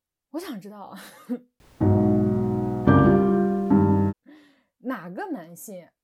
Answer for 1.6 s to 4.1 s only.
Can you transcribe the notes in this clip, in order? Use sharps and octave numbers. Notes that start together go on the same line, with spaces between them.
B1 G#2 B2
C2 F#2 C#3 D4 D6 G6
G3 F4
G2 D#3